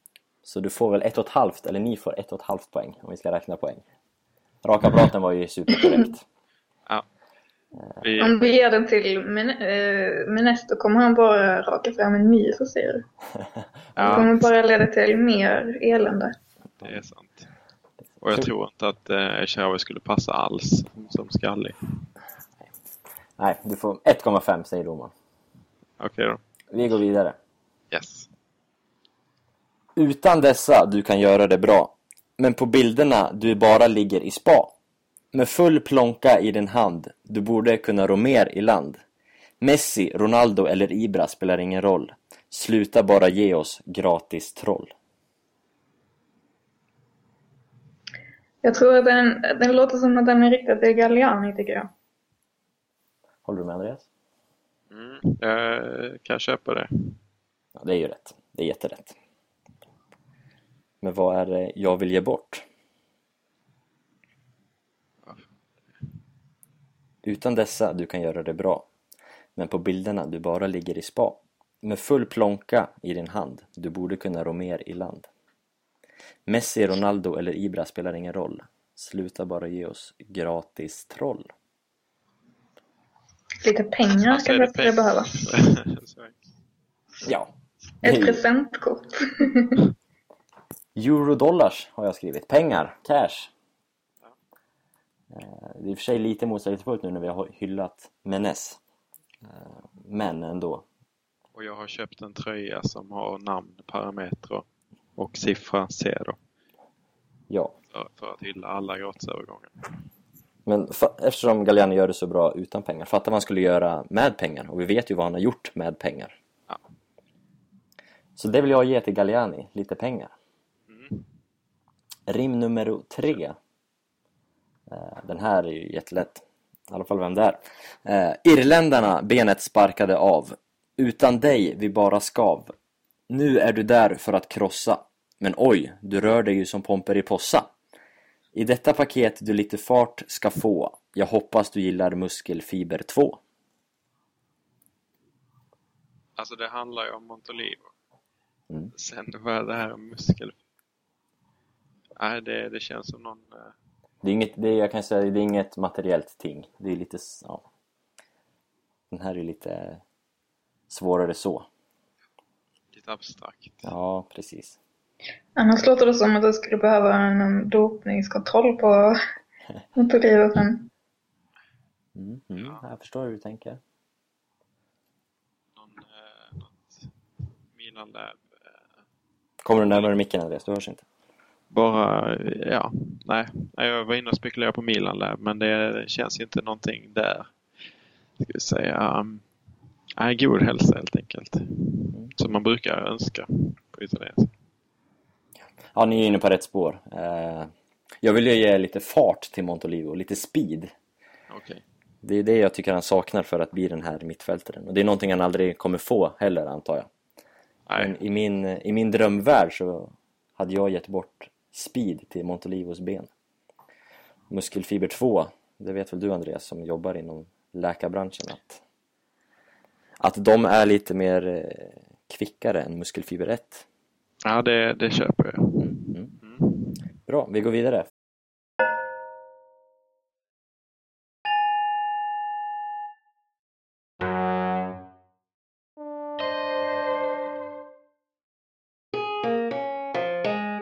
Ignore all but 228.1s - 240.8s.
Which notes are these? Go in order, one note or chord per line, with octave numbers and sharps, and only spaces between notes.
C5 D#5 A#5
G#5 A6 F7
F#2 F#3
D4
C5 D#5
G#4
A#3
C#4
F3
G#3